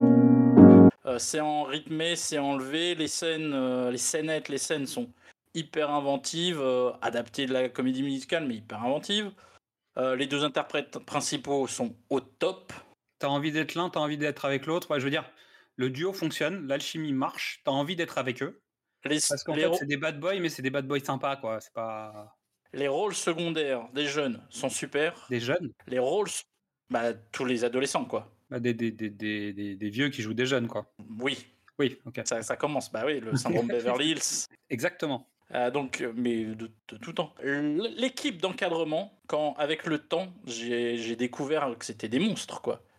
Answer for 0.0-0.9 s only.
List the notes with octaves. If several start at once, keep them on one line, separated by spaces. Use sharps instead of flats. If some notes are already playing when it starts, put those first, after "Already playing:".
Already playing: B2 A#3 C#4 A#4
G#2 F#3 A#3 C#4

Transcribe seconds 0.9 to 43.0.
euh, c'est en rythmé, c'est enlevé, les scènes, euh, les scénettes, les scènes sont hyper inventives, euh, adaptées de la comédie musicale, mais hyper inventives. Euh, les deux interprètes principaux sont au top. T'as envie d'être l'un, t'as envie d'être avec l'autre. Ouais, je veux dire, le duo fonctionne, l'alchimie marche, t'as envie d'être avec eux. Les, Parce qu'en les, fait, ro- c'est des bad boys, mais c'est des bad boys sympas, quoi. C'est pas les rôles secondaires des jeunes sont super. des jeunes. Les rôles, bah, tous les adolescents, quoi. Bah, des, des, des, des, vieux qui jouent des jeunes, quoi. Oui, Oui, ok. ça, ça commence. Bah oui, le syndrome Beverly Hills. Exactement. Euh, donc, euh, mais de, de tout temps. L'équipe d'encadrement, quand avec le temps, j'ai j'ai découvert que c'était des monstres, quoi.